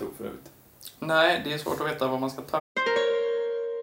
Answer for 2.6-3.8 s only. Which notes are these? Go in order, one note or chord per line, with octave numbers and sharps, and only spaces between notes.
C5
A#4
C#5